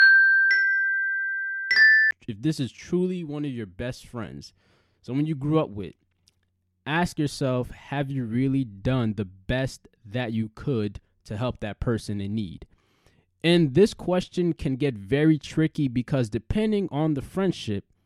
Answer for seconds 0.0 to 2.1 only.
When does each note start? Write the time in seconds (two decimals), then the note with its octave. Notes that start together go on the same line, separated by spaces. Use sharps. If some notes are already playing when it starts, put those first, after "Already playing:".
Already playing: G6
0.51 B6
1.71 B6
1.76 A6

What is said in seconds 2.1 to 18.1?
if this is truly one of your best friends, someone you grew up with, ask yourself: Have you really done the best that you could to help that person in need? And this question can get very tricky because depending on the friendship